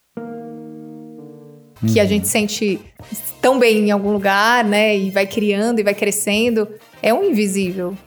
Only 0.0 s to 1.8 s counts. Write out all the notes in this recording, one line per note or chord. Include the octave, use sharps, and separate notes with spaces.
D#3 A#3
D3